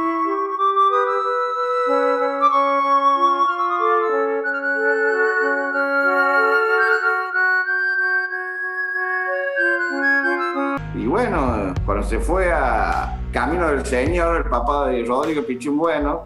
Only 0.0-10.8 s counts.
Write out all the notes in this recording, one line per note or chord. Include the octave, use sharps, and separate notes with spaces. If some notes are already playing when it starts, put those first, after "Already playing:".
Already playing: E4 C#6
G4
C#6
G4 D6
D6
B4 D#6
E6
B4
B4
C#4
C#4
D6
C#4 C#6
C#4
F4
F4 F6
E6
D#6
A4 D6
E6
C#4
C#4 F#6
F6
F#6
A4
F#4
C#4
C#4 F6
F#4
A4
F#4
G6
F#6
F#4 F6
F#4 F#6
F#4 G6
F#4 G6
F#4 G#6
F#4
F#4
C#5
F4 G6
F#6
C#4
G#6
F4 G6
E6
C#4 D#6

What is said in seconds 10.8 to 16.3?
Y bueno, cuando se fue a Camino del Señor, el papá de Rodrigo Pichín Bueno,